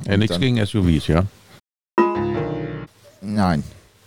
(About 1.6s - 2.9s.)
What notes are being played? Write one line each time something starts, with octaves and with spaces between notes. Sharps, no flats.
G#3 F4 D#6 E7
C#2 G#2
B1 D3 D#3